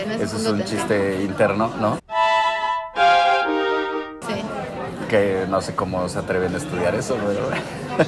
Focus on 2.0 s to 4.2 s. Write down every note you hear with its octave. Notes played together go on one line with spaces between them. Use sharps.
E5 A5 B5
G4 C5 F5 G5 G#5
D#4 G4 A#4